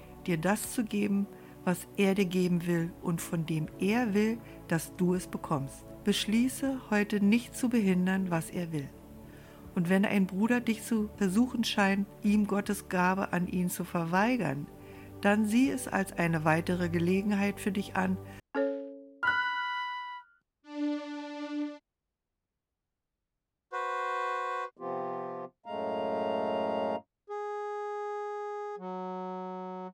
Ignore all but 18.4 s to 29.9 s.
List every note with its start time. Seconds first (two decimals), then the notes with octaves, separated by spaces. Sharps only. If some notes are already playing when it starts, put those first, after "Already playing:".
18.55 C#4 A4 C#5
19.23 B5 F6 F#6
20.62 D4
23.72 F#4 B4 C5
24.77 C3 F3 B3 C4 F4 G4
25.66 F#2 A2 G#3 A3 F5 A#5
27.30 G#4
28.78 F#3